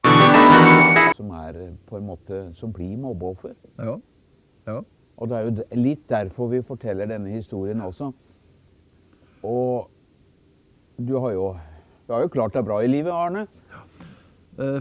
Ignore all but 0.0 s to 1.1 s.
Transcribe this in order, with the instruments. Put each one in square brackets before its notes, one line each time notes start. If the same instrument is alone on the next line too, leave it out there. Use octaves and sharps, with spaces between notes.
[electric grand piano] B2 D3 E3 [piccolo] C#6
[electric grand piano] B3 D4 G4
[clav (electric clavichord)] A3 D#4 A5 [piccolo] B5
[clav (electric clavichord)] D#3 E3 F#4
[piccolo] C#7
[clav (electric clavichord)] E4 G#4 [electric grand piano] A#6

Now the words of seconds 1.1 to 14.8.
som er eh, på en måte Som blir mobbeoffer. ja. Ja. Og det er jo litt derfor vi forteller denne historien også. Og du har jo, du har jo klart deg bra i livet, Arne. Eh,